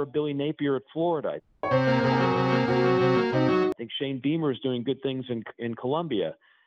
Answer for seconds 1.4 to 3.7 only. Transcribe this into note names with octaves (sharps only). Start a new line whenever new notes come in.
C#5
C3 C5
A#3 A#4
C3 G#4
A#4
F#3 G#4
C3
A#3
C3 F#4
F#3
C3
A#3
C3 D#4
F#3 F#4